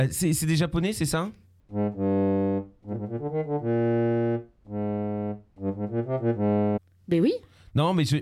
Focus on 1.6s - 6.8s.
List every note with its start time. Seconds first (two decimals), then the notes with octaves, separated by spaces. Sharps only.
1.71 G#2
1.94 G2
2.85 G#2
2.91 A#2
2.97 G#2
3.08 A#2
3.19 D3
3.30 D#3
3.46 D3
3.61 A#2
4.67 G#2
5.59 G2
5.74 G#2
5.89 A#2
6.05 C3
6.20 A#2
6.35 G#2